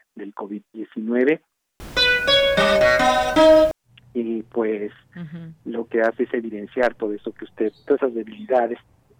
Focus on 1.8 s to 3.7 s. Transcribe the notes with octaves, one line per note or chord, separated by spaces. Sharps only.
B4
C#5
G3
B2
B3
D#4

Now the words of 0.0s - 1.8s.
del COVID-19,